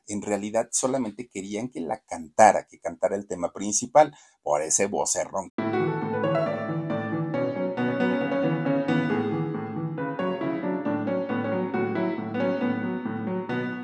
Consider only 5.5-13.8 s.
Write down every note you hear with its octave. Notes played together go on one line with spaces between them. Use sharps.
A2 E4
F#4
E3
A4
A2 A4
B4
E3 C#5
E5
A2 D5
E3
A2 D5
E3
B2 C#4
F#3 C#4
B2 B3
C#4
F#3 B3
C#4
C#3 B3
C#4
E3 B3
C#3 C#4
E3 B3
A2 G#4
E3
A2
E3
C#3 B4
F#3 C#5
C#3 E4
F#3 D4
A2 D4
F#3 C#4
A2 B3
C#4
F#3
A2 F#4
F#3 E4
A2
B3
F#3 C#4
A2 B3
F#3
A2
F#3
B2 B3